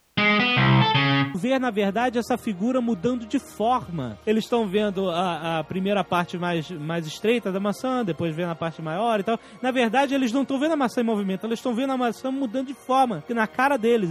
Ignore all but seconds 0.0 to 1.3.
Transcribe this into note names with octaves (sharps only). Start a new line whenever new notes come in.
G#3
B3
C2
A4
C#3